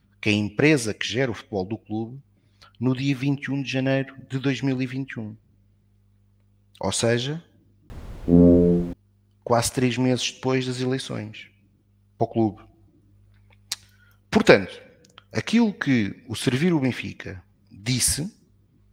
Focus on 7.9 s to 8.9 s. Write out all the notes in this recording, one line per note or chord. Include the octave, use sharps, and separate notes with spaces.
F2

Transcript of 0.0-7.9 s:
que é a empresa que gera o futebol do clube, no dia 21 de janeiro de 2021. Ou seja,